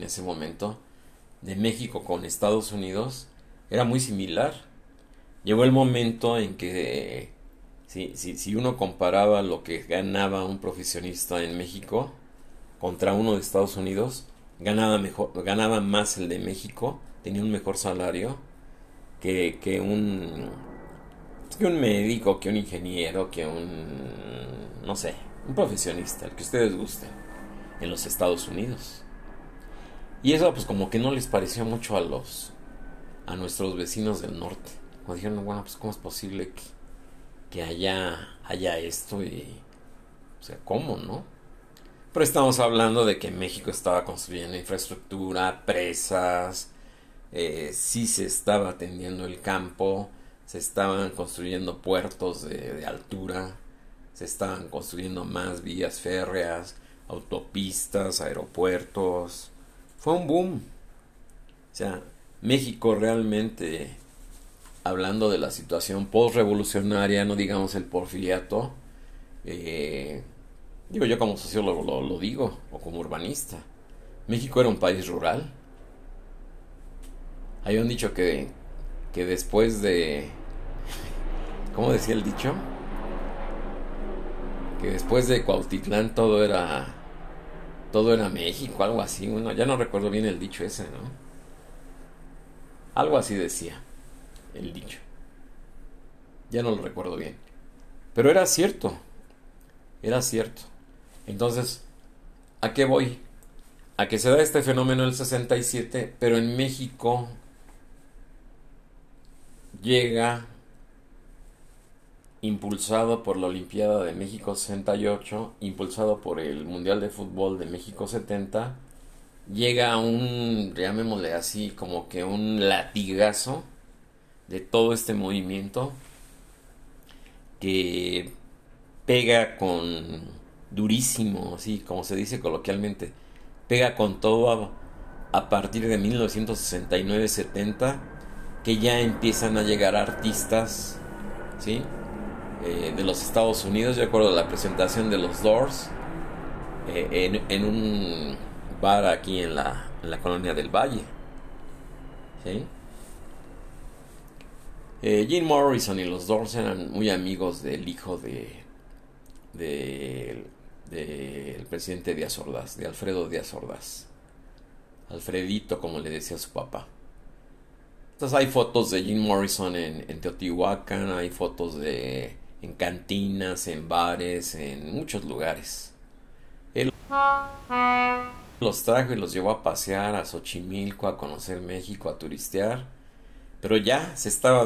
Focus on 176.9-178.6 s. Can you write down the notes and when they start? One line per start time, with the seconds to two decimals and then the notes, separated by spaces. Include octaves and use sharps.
177.11 C#4
177.71 B3